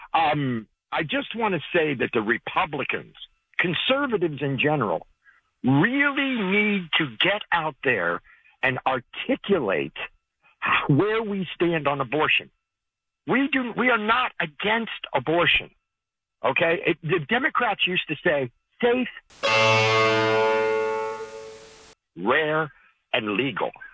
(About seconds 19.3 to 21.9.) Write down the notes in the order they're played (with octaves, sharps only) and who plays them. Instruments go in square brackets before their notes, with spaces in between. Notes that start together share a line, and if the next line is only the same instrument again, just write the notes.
[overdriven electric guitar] A4 C#5